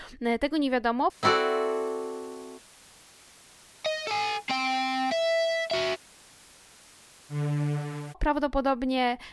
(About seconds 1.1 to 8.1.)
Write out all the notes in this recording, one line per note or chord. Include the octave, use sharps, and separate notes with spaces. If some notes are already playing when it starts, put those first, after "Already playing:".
C4 E4 F#4 A4 D5
D#5
A4 G#5
C4 G5
E5
F#4 E5
D3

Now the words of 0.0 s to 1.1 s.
E, tego nie wiadomo.